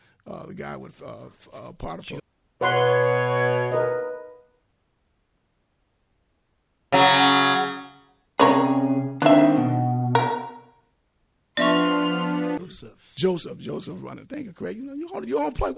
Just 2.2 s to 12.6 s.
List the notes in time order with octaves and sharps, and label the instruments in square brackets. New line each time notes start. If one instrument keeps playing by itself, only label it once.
[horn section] B2 C#5 [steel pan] B4 F#5 C6
[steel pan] A#4 B4 D#5
[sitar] C#3 F#3
[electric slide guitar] C3 C#4 G#4 [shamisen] A#4 C#5 D5
[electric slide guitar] D#3 C4 [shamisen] D4 E5
[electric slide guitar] B2
[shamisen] A#4
[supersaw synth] F3 B3 D4 [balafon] D5 E5 C#6 [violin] C6 F6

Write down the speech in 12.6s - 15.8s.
Joseph. Joseph. Joseph running. Thank you, Craig. You know, you're on, you're on point.